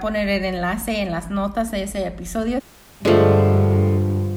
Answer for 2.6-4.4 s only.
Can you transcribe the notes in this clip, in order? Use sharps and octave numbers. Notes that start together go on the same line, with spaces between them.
G2 D3 F3 G#3 A3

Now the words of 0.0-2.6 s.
poner el enlace en las notas de ese episodio